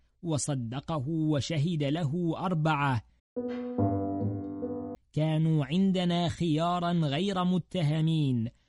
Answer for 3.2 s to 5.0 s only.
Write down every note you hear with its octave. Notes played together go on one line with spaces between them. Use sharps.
B3
G2
G2
B3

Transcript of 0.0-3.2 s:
وصدقه وشهد له أربعة.